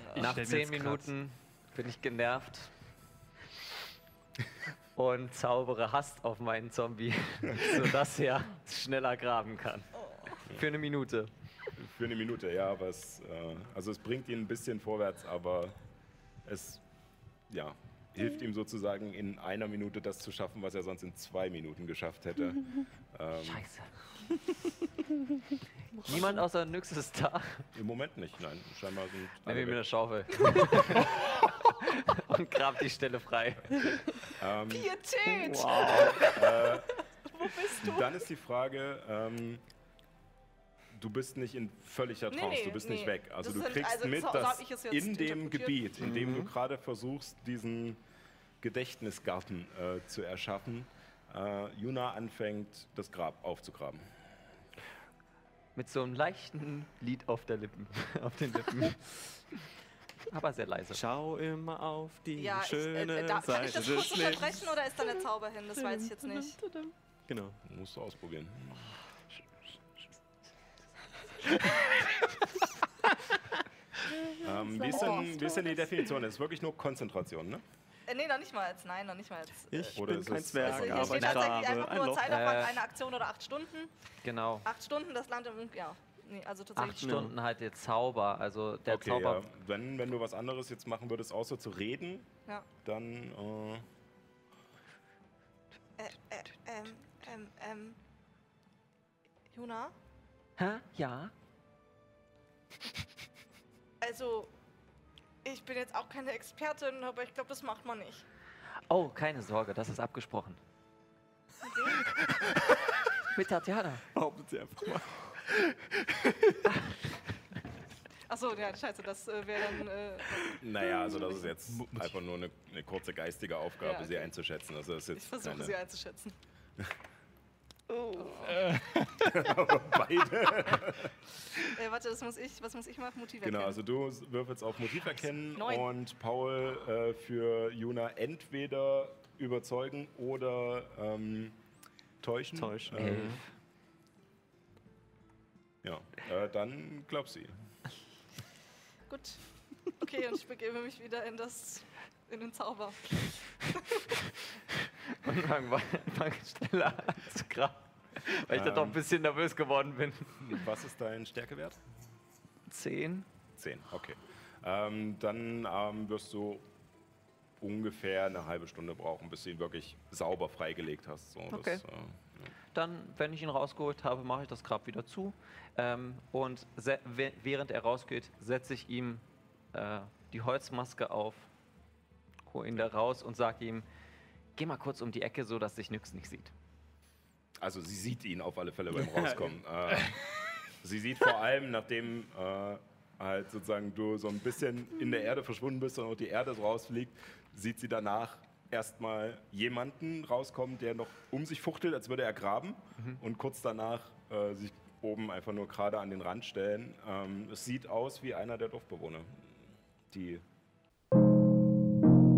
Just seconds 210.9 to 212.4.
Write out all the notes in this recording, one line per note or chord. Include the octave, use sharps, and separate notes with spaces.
C3 F3 G#3 D#4 C5
C3 F3 A#3 D#4